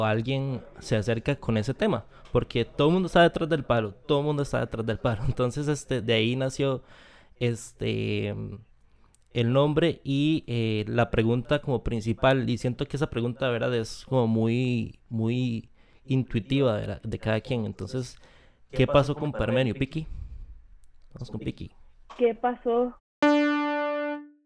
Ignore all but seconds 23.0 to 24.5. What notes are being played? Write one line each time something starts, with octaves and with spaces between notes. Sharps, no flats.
D4